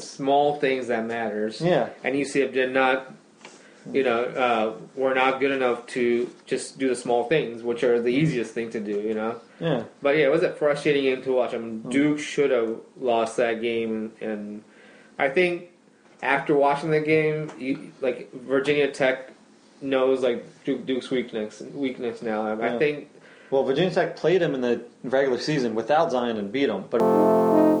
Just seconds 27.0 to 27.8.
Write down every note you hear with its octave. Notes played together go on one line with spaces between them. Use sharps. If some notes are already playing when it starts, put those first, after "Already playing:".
Already playing: C3 F3 A3
D#4
D#4